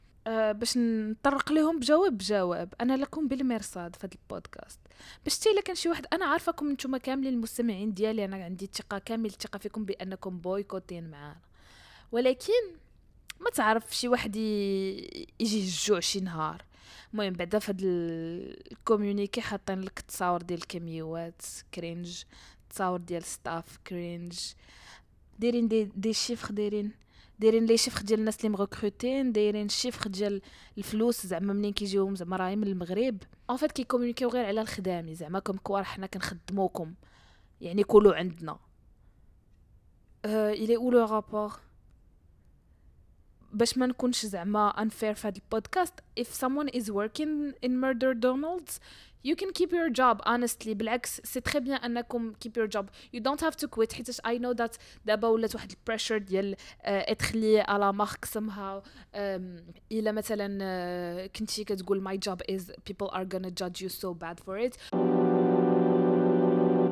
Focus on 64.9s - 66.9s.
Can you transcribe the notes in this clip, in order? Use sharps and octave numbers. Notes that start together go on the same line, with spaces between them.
F3 F#3 B3 D4 G4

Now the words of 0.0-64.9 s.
آه، باش نطرق لهم بجواب بجواب. أنا لكم بالمرصاد في هذا البودكاست. باش إلا كان شي واحد أنا عارفاكم نتوما كاملين المستمعين ديالي أنا عندي الثقة كامل الثقة فيكم بأنكم بويكوتين معانا. ولكن ما تعرف شي واحد يجي الجوع شي نهار. المهم بعدا في هاد ال communiqué حاطين لك التصاور ديال الكاميوات cringe التصاور ديال staff cringe دايرين des, des chiffres دايرين دايرين les chiffres ديال الناس اللي مغوكروتين دايرين chiffres ديال الفلوس زعما منين كيجيوهم زعما راهي من المغرب. en fait كيكومونيكيو غير على الخدامي زعما comme quoi حنا كنخدموكم. يعني كلوا عندنا. أه il y a eu le rapport باش ما نكونش زعما unfair في هذا البودكاست if someone is working in murder donalds you can keep your job honestly بالعكس سي تري بيان انكم keep your job you don't have to quit حيت I know that دابا ولات واحد البريشر ديال اتر لي على مارك somehow um, الا مثلا uh, كنتي كتقول my job is people are gonna judge you so bad for it